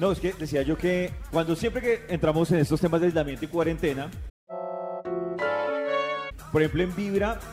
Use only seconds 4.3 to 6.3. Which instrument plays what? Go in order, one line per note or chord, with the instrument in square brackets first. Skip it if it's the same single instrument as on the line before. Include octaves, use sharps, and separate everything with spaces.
[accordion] F3 F#3 E5
[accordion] D2 E5 [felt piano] F3 F#4
[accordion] G#2 F4 B5 [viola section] C#4 A4 [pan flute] D5 [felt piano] F6 B6
[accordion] D3 F#6 [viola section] C#5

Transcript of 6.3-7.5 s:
por ejemplo en Vibra,